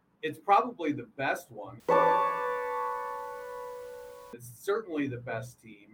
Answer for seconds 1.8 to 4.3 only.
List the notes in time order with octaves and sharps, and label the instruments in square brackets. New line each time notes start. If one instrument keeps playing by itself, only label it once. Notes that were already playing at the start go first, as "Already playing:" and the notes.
[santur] B4 C#5 A5 D6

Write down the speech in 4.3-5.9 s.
It's certainly the best team.